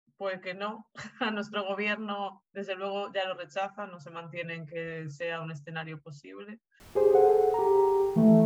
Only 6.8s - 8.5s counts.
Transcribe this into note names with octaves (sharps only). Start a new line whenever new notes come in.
G4 G#4 C5
G#4 A4 F#5
G4 A#5
E3 A3